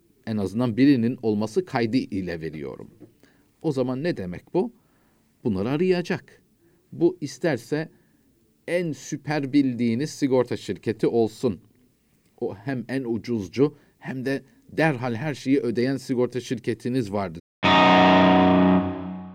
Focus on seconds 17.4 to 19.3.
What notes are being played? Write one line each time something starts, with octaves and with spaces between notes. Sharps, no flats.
F#2 D#4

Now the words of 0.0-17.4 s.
en azından birinin olması kaydı ile veriyorum. O zaman ne demek bu? Bunları arayacak. Bu isterse en süper bildiğiniz sigorta şirketi olsun. O hem en ucuzcu hem de derhal her şeyi ödeyen sigorta şirketiniz vardı